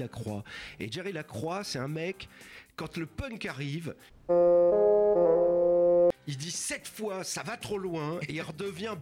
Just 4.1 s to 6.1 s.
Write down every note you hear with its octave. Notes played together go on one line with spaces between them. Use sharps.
F3
G#3
F3
E3
F3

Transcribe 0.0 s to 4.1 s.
Lacroix. Et Jerry Lacroix, c'est un mec. Quand le punk arrive,